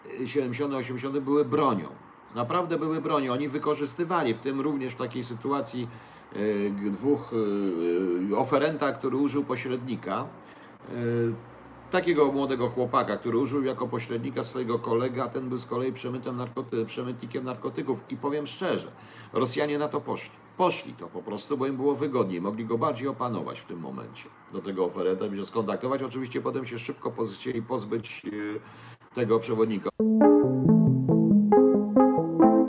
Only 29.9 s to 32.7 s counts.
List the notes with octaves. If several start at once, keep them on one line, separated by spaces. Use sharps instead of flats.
A3
D4 G#4
C3
E3 A3
C3
E3 A3
G#3
C4 G#4
G#3
C4 G#4
E3
A3 C4 E4